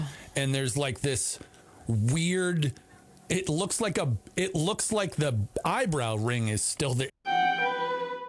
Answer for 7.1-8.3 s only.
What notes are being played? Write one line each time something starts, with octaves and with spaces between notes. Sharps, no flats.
F#5 G5
B4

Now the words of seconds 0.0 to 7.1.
And there's like this weird. It looks like a. It looks like the eyebrow ring is still there.